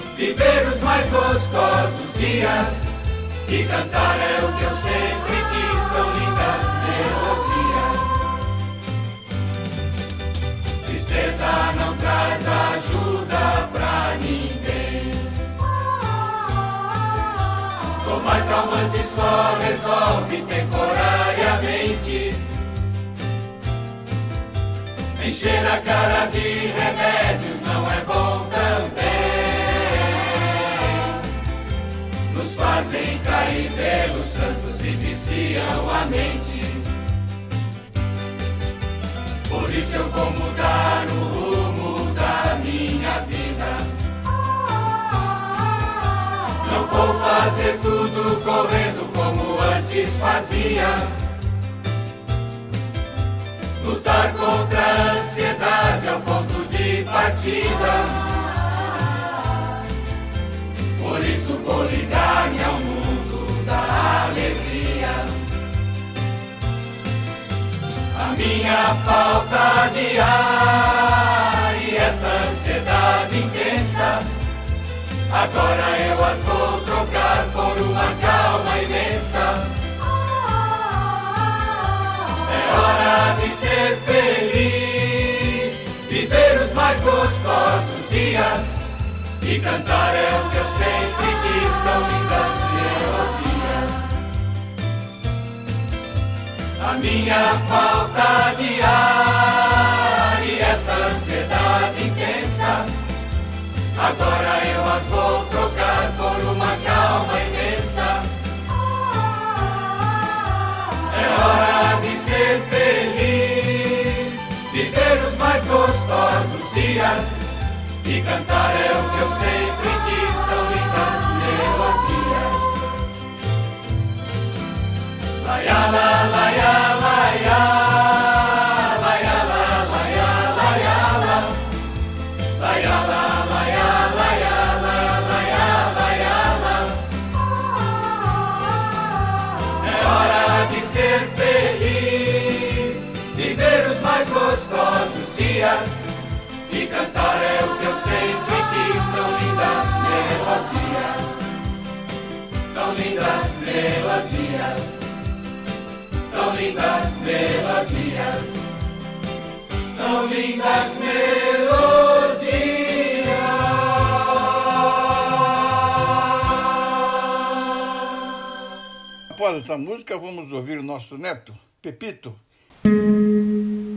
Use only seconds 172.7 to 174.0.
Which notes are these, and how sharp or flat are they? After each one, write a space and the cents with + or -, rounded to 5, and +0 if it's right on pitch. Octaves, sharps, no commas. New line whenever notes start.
G#3 +15